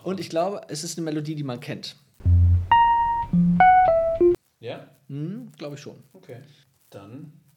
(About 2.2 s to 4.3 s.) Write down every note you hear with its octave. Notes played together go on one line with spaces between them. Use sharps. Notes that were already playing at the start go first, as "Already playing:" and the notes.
F2
A#5
F3
F#5
E5
F4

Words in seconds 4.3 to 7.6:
Ja? Hm, glaube ich schon. Okay. Dann